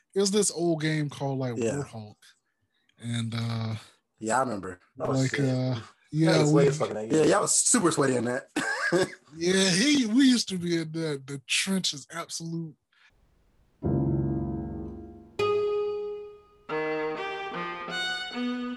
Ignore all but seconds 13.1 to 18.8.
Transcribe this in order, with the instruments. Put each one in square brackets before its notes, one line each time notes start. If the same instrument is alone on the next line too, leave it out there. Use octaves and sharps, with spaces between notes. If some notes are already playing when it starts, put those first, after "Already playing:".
[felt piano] F#1 C#2 D#3 E4
[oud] G#4
[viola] D#3
G4
F3
F#5
B3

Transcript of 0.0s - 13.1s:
It was this old game called like Yeah. Warhawk, and uh, Yeah, I remember. Oh, like shit. uh, yeah, yeah, it's we, way fucking that Yeah, y'all was super sweaty in that. yeah, he we used to be in the the trenches, absolute